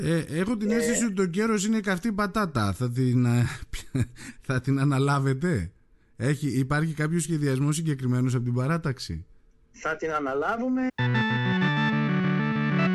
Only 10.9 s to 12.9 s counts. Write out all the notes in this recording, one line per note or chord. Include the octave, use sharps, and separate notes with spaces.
B2 A5
A3 A5
B2
F#3
D3 A5
A3
D3
F#3
D3
A3
D3
F#3
E5